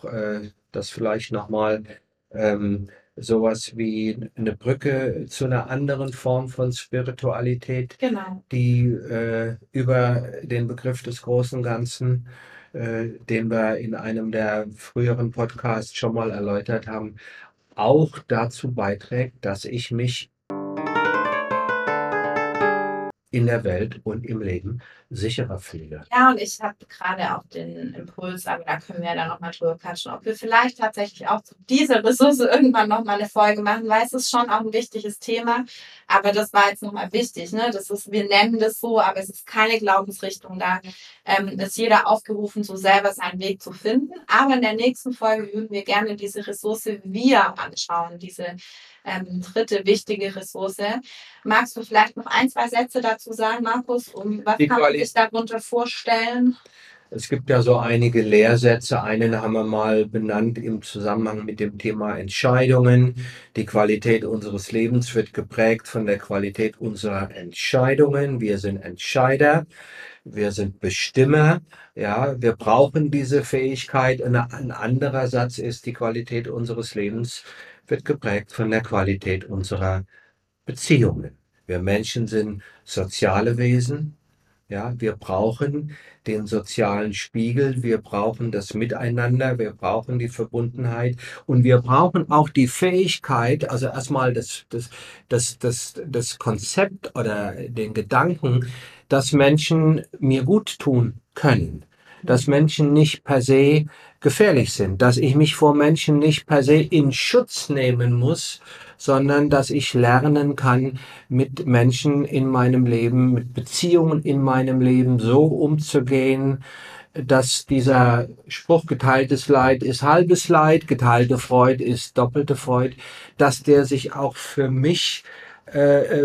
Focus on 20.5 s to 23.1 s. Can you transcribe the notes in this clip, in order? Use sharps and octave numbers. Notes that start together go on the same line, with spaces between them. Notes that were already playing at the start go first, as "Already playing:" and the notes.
Already playing: G2 D3
D#3
A4
A#4
B4
A3 C5
D5
C#5
A3 C5
B4
D3 A4
G#4
D3
A4
A4
G3 G#4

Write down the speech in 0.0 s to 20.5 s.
äh, das vielleicht nochmal ähm, sowas wie eine Brücke zu einer anderen Form von Spiritualität, genau. die äh, über den Begriff des großen Ganzen, äh, den wir in einem der früheren Podcasts schon mal erläutert haben, auch dazu beiträgt, dass ich mich